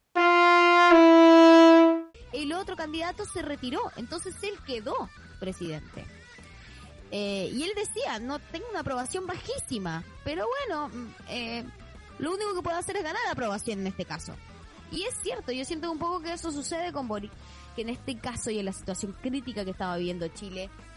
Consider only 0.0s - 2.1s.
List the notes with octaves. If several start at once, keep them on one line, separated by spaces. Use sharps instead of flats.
F4
E4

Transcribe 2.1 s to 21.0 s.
el otro candidato se retiró. Entonces él quedó presidente. Eh, y él decía, no tengo una aprobación bajísima, pero bueno, mm, eh, lo único que puedo hacer es ganar aprobación en este caso. Y es cierto, yo siento un poco que eso sucede con Boric, que en este caso y en la situación crítica que estaba viviendo Chile,